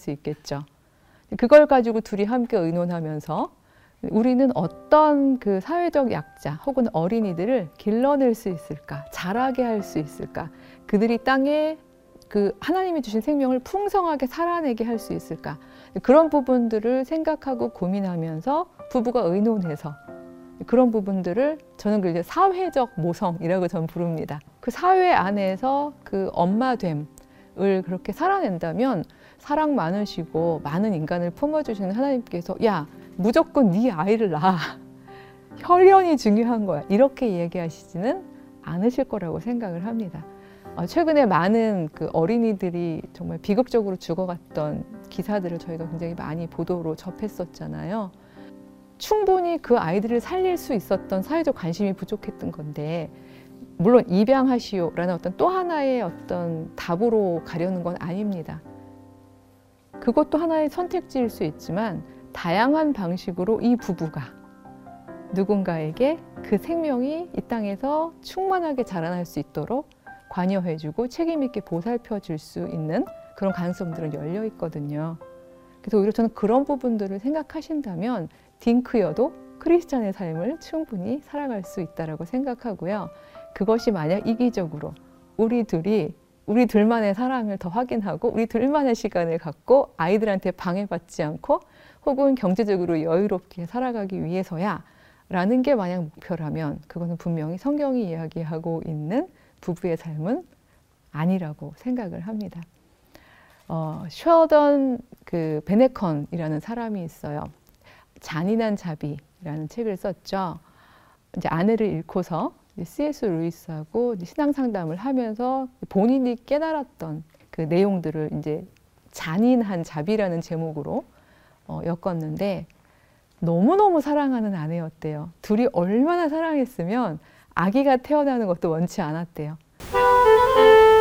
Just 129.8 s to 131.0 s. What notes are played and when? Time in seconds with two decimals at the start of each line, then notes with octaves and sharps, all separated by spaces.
129.94 G4 B4
130.25 A4
130.36 B4
130.47 C5
130.56 C4 A4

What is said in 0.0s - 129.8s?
수 있겠죠. 그걸 가지고 둘이 함께 의논하면서 우리는 어떤 그 사회적 약자 혹은 어린이들을 길러낼 수 있을까? 자라게 할수 있을까? 그들이 땅에 그 하나님이 주신 생명을 풍성하게 살아내게 할수 있을까? 그런 부분들을 생각하고 고민하면서 부부가 의논해서 그런 부분들을 저는 그 사회적 모성이라고 저는 부릅니다. 그 사회 안에서 그 엄마됨 을 그렇게 살아낸다면 사랑 많으시고 많은 인간을 품어주시는 하나님께서 야 무조건 네 아이를 낳아 혈연이 중요한 거야 이렇게 얘기하시지는 않으실 거라고 생각을 합니다. 어, 최근에 많은 그 어린이들이 정말 비극적으로 죽어갔던 기사들을 저희가 굉장히 많이 보도로 접했었잖아요. 충분히 그 아이들을 살릴 수 있었던 사회적 관심이 부족했던 건데 물론 입양하시오라는 어떤 또 하나의 어떤 답으로 가려는 건 아닙니다. 그것도 하나의 선택지일 수 있지만 다양한 방식으로 이 부부가 누군가에게 그 생명이 이 땅에서 충만하게 자라날 수 있도록 관여해주고 책임있게 보살펴 줄수 있는 그런 가능성들은 열려 있거든요. 그래서 오히려 저는 그런 부분들을 생각하신다면 딩크여도 크리스찬의 삶을 충분히 살아갈 수 있다라고 생각하고요. 그것이 만약 이기적으로 우리 둘이 우리 둘만의 사랑을 더 확인하고 우리 둘만의 시간을 갖고 아이들한테 방해받지 않고 혹은 경제적으로 여유롭게 살아가기 위해서야 라는 게 만약 목표라면 그거는 분명히 성경이 이야기하고 있는 부부의 삶은 아니라고 생각을 합니다. 어, 셔던 그 베네컨이라는 사람이 있어요. 잔인한 자비라는 책을 썼죠. 이제 아내를 잃고서 C.S. 루이스하고 신앙 상담을 하면서 본인이 깨달았던 그 내용들을 이제 잔인한 자비라는 제목으로 어, 엮었는데 너무너무 사랑하는 아내였대요. 둘이 얼마나 사랑했으면 아기가 태어나는 것도 원치 않았대요.